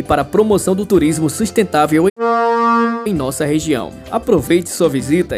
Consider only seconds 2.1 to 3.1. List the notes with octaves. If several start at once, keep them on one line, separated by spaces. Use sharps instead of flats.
A#3